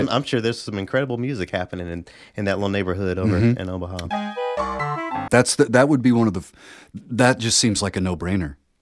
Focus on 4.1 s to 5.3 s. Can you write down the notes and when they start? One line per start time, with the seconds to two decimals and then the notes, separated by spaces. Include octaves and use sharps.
4.11 G#3 D#5 G5 G#5
4.37 B4
4.57 C2 D5 C6 C#6
4.79 D3 C6 E6 B6
4.96 E4
5.11 G1 C4 A5